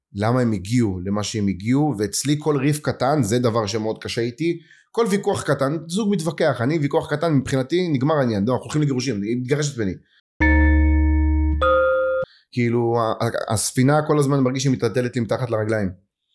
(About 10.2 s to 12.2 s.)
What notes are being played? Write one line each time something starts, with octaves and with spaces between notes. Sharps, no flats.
D2 D#4 A#5 A6 C#7
C5 D#6 F6